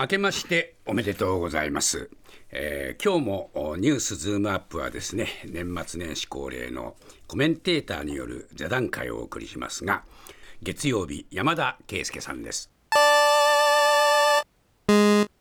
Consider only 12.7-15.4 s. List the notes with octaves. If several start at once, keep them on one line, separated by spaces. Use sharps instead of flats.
D5 A5
G#3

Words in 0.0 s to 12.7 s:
明けましておめでとうございます、えー、今日もニュースズームアップはですね年末年始恒例のコメンテーターによる座談会をお送りしますが月曜日山田圭介さんです。